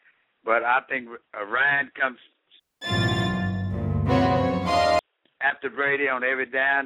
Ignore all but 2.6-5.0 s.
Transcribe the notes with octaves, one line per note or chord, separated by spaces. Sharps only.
A1 F#2 B2 E3 F4 A6
G1
D2 G2 A#2
C3 F3 B3 C4 F#4 C#5
F#2 C#5
E2 D4 D#5 F5 C6